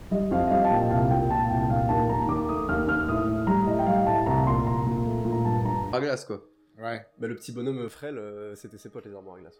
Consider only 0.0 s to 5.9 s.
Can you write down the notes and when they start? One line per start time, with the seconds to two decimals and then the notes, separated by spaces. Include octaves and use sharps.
0.11 G3 D#5
0.31 F2 F5
0.47 D#5
0.51 G3 F5
0.65 A5
0.70 A#2 G5
0.91 C2 F5
1.11 A#2 G5
1.31 A#2 A5
1.50 C2 G5
1.70 A#2 F5
1.89 D#2 A5
2.09 D#2 A#5
2.28 D#2 D6
2.49 A3 D#6
2.69 D#2 F6
2.88 D#2 F6
3.08 A2 D#6
3.27 A2
3.47 G3 A#5
3.67 A2 D#5
3.79 G5
3.86 G3 F5
4.06 A2 A5
4.26 C2 A#5
4.47 A#2 C6
4.66 C2 A#5
4.86 A#2
5.06 A3
5.25 A#2
5.32 A#5
5.45 G2 A5
5.64 G2 A#5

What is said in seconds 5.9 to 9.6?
euh, à glace, quoi. Ouais. Bah, le petit bonhomme frêle, euh, c'était ses potes les armoires à glace.